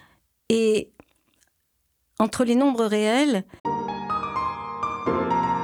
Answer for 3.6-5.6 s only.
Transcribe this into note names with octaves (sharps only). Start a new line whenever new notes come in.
D3 G3 A#3 A#5
G#5
D#6
D6
C6
D6
C3 F3 A#3 C6
A#5
A#5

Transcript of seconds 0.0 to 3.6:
Et entre les nombres réels,